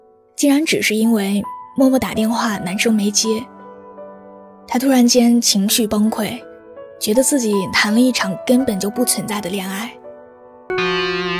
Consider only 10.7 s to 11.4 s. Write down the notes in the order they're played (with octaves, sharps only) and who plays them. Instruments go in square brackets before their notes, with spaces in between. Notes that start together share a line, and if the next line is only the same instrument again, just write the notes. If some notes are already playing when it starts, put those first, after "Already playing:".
Already playing: [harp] F#4
[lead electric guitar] F3